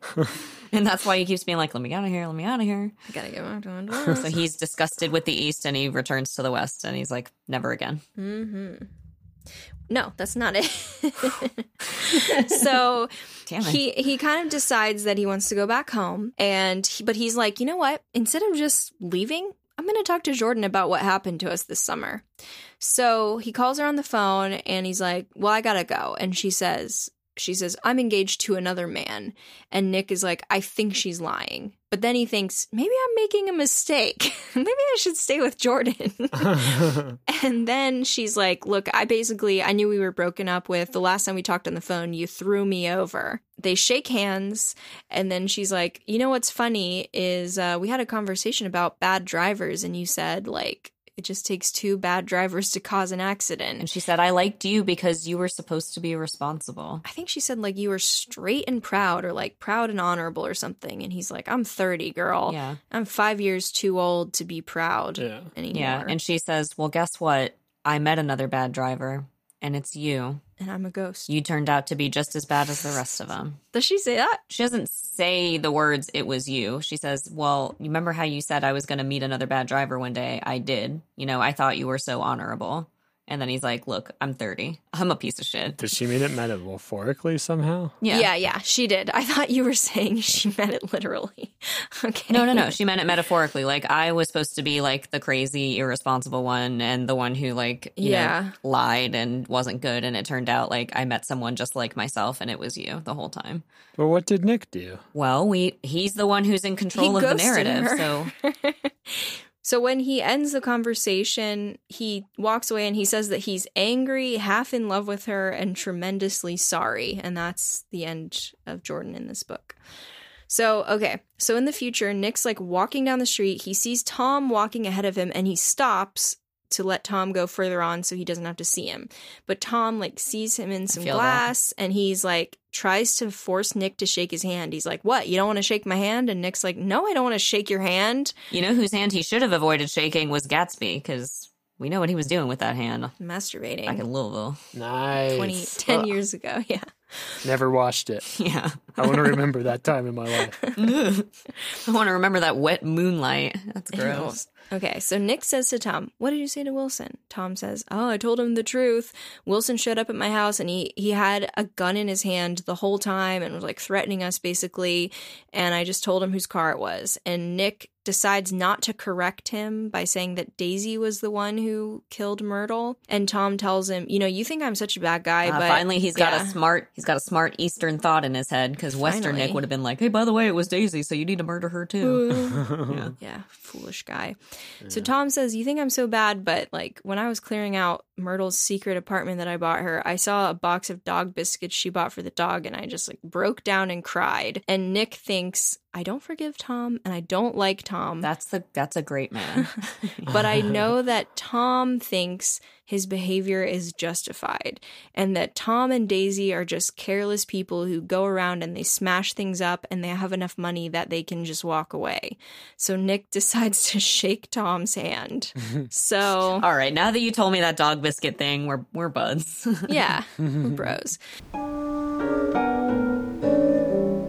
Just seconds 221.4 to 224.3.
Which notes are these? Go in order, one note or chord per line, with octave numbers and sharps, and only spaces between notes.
D4 G#5
C#3 G4 A#4 C#5
B3 A#4 F#5 G#5
A2 A#4 B4
E3 A3 C#4 D4 D5
G3